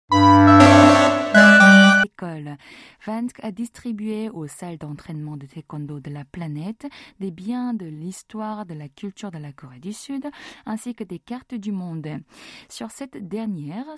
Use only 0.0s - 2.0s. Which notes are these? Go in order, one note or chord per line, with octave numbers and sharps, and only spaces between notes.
G2 B5
E5
C4 D4 C#5
G#3 D5 E5 F#6
G3 G5 D6